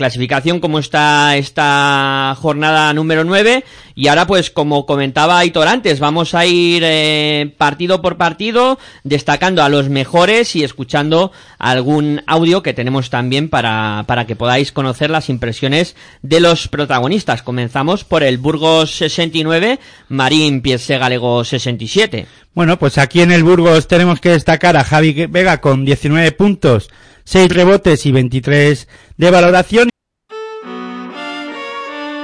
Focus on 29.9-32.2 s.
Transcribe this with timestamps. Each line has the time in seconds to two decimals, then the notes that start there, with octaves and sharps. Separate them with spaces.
30.30 A4
30.63 F#3 B3
31.13 D4 F5
31.51 A#4 C#5
31.89 D4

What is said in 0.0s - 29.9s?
clasificación como está esta jornada número 9 y ahora pues como comentaba Aitor antes, vamos a ir eh, partido por partido destacando a los mejores y escuchando algún audio que tenemos también para, para que podáis conocer las impresiones de los protagonistas. Comenzamos por el Burgos 69, Marín Piese Galego 67. Bueno, pues aquí en el Burgos tenemos que destacar a Javi Vega con 19 puntos, 6 rebotes y 23 de valoración